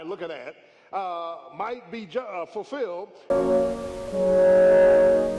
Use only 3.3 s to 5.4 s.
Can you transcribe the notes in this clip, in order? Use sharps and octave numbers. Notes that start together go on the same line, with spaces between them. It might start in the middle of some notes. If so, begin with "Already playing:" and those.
Already playing: F3 A#3 C#4 F#4 C#5
F#3 A#3 D#4 G#4 C#5